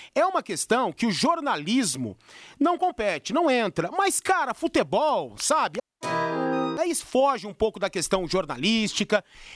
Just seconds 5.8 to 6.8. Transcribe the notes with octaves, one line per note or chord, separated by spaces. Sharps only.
E3 E4 G4 A#4 D#5
C4 G#4
D#6